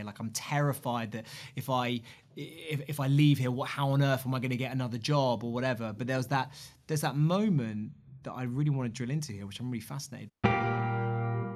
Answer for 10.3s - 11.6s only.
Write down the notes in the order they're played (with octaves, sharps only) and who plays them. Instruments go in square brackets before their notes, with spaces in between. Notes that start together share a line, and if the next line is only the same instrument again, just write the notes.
[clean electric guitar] A#2 G3 A#3 G4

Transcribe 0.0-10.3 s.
Like I'm terrified that if I if, if I leave here, what how on earth am I going to get another job or whatever? But there's that there's that moment that I really want to drill into here, which I'm really fascinated